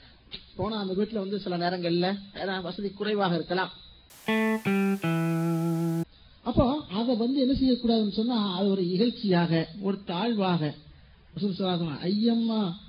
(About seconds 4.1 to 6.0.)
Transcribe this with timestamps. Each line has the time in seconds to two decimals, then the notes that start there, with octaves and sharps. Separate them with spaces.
4.28 A3
4.67 G3
5.04 E3